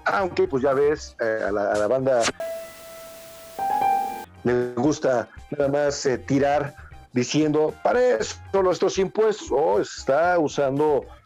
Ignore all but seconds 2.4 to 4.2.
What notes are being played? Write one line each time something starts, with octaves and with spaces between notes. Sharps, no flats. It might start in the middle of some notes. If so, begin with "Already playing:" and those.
Already playing: E5
G5
G#5
G5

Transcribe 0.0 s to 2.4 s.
Aunque, pues ya ves, eh, a, la, banda